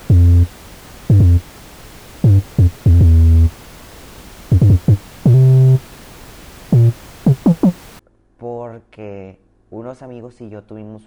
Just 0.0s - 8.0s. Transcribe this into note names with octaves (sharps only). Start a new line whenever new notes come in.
F2
G2
F2
G#2
G2
F2
E2
F2
E2
F2
G2
F2
G2
A#2
C3
A#2
C3
E3
F3